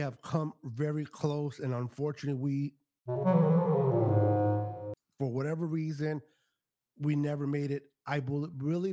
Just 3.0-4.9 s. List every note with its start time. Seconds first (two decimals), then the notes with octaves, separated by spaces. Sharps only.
3.08 B2
3.16 C#3
3.24 F#3
3.33 E3
3.42 D#3
3.50 E3
3.58 F3
3.66 D#3
3.74 C#3
3.83 C3
3.91 A#2
3.99 A2
4.08 G#2